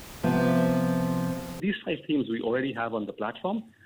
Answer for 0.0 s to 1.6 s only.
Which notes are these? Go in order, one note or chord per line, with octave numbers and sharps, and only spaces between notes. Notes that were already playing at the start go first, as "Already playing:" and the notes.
C3 F3 B3